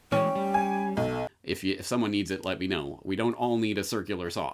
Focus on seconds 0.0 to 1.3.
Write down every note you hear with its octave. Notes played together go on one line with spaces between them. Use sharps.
E3 G#3 C#4 G5
G3
G#5
B1 A4